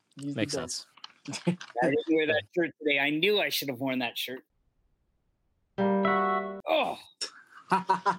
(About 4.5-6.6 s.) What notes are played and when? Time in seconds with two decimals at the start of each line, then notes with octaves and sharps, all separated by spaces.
5.78 G3 A#3
6.05 F#4 E5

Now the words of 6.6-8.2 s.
Oh,